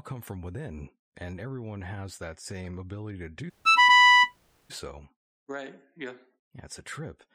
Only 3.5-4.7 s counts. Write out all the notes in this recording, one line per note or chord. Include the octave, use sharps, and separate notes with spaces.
E6
B5
B5